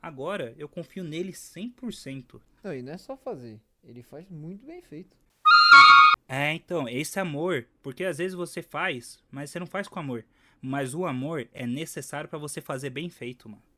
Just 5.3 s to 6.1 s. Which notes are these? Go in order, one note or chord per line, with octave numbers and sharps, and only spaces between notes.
D#6
F6
C#6
D#6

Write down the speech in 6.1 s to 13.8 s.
É, então, esse amor, porque às vezes você faz, mas você não faz com amor. Mas o amor é necessário pra você fazer bem feito, mano.